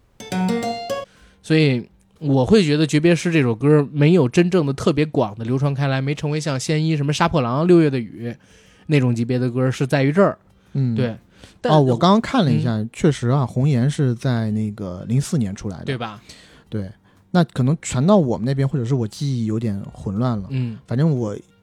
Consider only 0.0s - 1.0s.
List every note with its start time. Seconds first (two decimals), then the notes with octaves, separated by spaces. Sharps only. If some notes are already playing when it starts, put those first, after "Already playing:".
0.20 A4
0.32 F#3
0.48 A#3
0.63 F5
0.90 C#5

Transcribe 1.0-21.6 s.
所以我会觉得《诀别诗》这首歌没有真正的特别广的流传开来，没成为像《仙一》什么《杀破狼》《六月的雨》那种级别的歌，是在于这儿。嗯，对，但哦，我刚刚看了一下，确实啊，红颜是在那个零四年出来的，对吧？对，那可能传到我们那边，或者是我记忆有点混乱了。嗯反正我